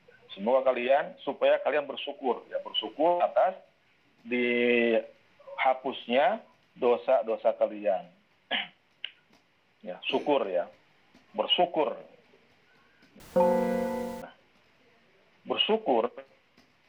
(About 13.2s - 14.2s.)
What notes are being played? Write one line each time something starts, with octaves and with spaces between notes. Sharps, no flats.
F#3 A#3 B4 C5 A5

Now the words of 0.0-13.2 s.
Semoga kalian supaya kalian bersyukur ya, bersyukur atas dihapusnya dosa-dosa kalian. ya, syukur ya. Bersyukur